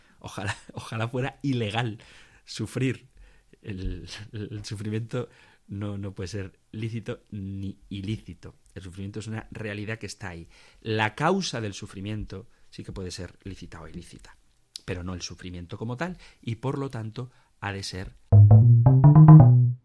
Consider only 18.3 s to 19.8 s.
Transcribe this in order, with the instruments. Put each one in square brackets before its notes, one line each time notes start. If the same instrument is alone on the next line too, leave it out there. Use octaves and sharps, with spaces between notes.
[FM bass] G#2
A2
B2
A#2
C3
D3
D#3
D#3
B2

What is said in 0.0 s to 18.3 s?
Ojalá, ojalá fuera ilegal sufrir. El, sufrimiento no, no puede ser lícito ni ilícito. El sufrimiento es una realidad que está ahí. La causa del sufrimiento sí que puede ser lícita o ilícita, pero no el sufrimiento como tal, y por lo tanto ha de ser